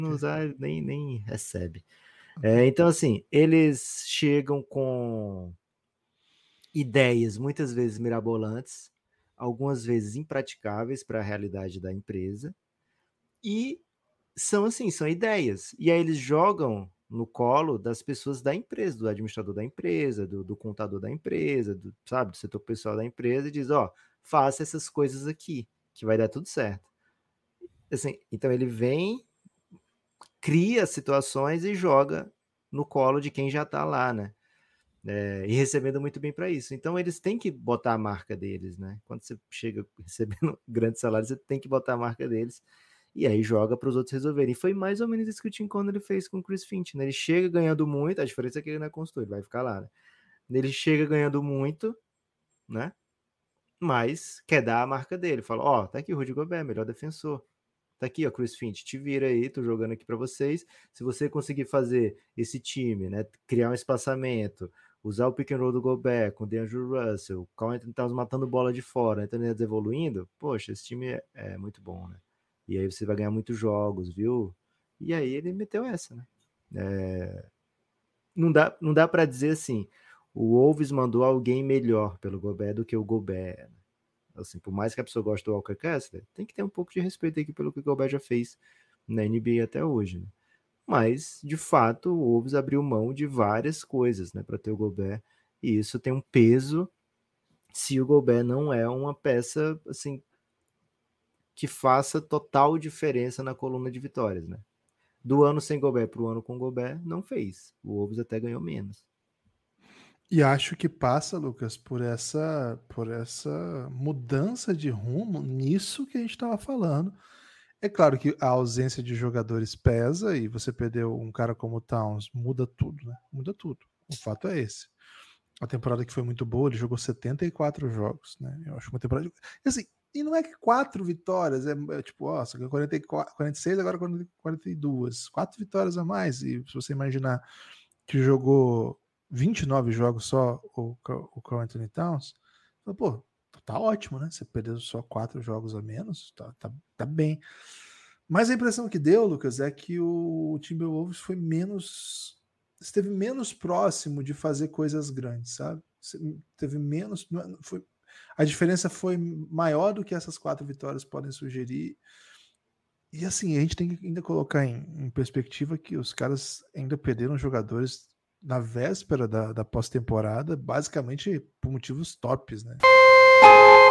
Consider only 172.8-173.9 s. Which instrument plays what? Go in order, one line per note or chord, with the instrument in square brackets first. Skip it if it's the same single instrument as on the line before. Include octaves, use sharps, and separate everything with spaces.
[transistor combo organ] C5 C6
[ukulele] G#4 G#5 A5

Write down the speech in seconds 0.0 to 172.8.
não usar, nem, nem recebe. Okay. É, então, assim, eles chegam com ideias muitas vezes mirabolantes, algumas vezes impraticáveis para a realidade da empresa, e são assim, são ideias. E aí eles jogam no colo das pessoas da empresa, do administrador da empresa, do, do contador da empresa, do, sabe, do setor pessoal da empresa, e diz, ó, oh, faça essas coisas aqui, que vai dar tudo certo. Assim, então ele vem, cria situações e joga no colo de quem já está lá, né? É, e recebendo muito bem para isso. Então eles têm que botar a marca deles, né? Quando você chega recebendo grandes salários, você tem que botar a marca deles e aí joga para os outros resolverem. E foi mais ou menos isso que o Tim Conner ele fez com o Chris Finch, né? Ele chega ganhando muito, a diferença é que ele não é consultor, ele vai ficar lá, né? Ele chega ganhando muito, né? Mas quer dar a marca dele. Fala, ó, oh, tá aqui o Rudy Gobert, melhor defensor. Tá aqui, ó, Chris Finch, te vira aí, tô jogando aqui para vocês. Se você conseguir fazer esse time, né, criar um espaçamento, usar o pick and roll do Gobert com o DeAndre Russell, o Carl Anthony Towns matando bola de fora, Anthony evoluindo, poxa, esse time é, é muito bom, né? E aí você vai ganhar muitos jogos, viu? E aí ele meteu essa, né? É... Não dá, não dá para dizer assim, o Wolves mandou alguém melhor pelo Gobert do que o Gobert. Né? Assim, por mais que a pessoa goste do Walker Kessler, tem que ter um pouco de respeito aqui pelo que o Gobert já fez na NBA até hoje. Né? Mas, de fato, o Wolves abriu mão de várias coisas né, para ter o Gobert, e isso tem um peso se o Gobert não é uma peça assim que faça total diferença na coluna de vitórias, né? Do ano sem Gobert para o ano com Gobert, não fez. O Wolves até ganhou menos. E acho que passa, Lucas, por essa, por essa mudança de rumo nisso que a gente estava falando. É claro que a ausência de jogadores pesa e você perdeu um cara como o Towns, muda tudo, né? Muda tudo. O fato é esse. A temporada que foi muito boa, ele jogou 74 jogos, né? Eu acho uma temporada. Assim, e não é que quatro vitórias, é, é tipo, ó, só que 44, 46, agora 42. Quatro vitórias a mais. E se você imaginar que jogou 29 jogos só o, o Carl Anthony Towns, pô, tá ótimo, né? Você perdeu só quatro jogos a menos, tá, tá, tá bem. Mas a impressão que deu, Lucas, é que o Timberwolves foi menos. esteve menos próximo de fazer coisas grandes, sabe? Teve menos. Foi, a diferença foi maior do que essas quatro vitórias podem sugerir. E assim, a gente tem que ainda colocar em, em perspectiva que os caras ainda perderam jogadores na véspera da, da pós-temporada, basicamente por motivos tops, né?